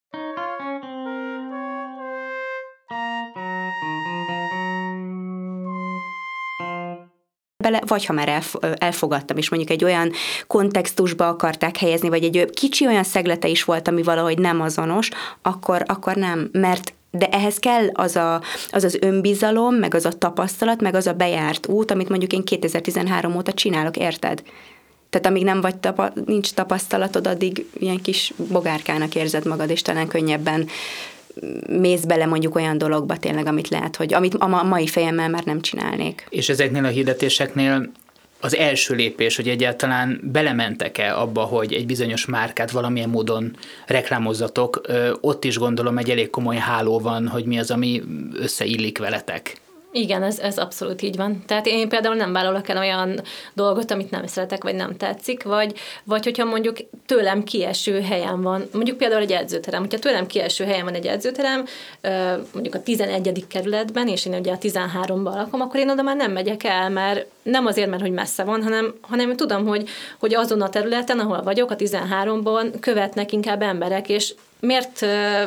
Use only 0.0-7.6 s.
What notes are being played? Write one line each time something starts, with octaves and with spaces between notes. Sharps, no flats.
D#4 C#5
F4
C#4
C4
A#4
C#5
C5
A#3 A#5
F#3 A#5
D#3
F3
F3
F#3
C6
F3